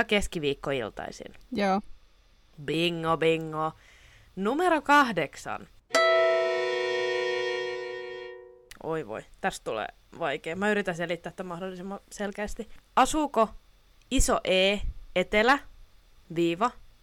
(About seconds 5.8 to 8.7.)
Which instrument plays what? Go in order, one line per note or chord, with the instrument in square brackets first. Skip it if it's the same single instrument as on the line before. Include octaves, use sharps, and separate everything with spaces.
[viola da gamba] F#4 A#4 B4 [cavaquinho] E5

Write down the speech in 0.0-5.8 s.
keskiviikko iltaisin. Joo. Bingo, bingo. Numero kahdeksan.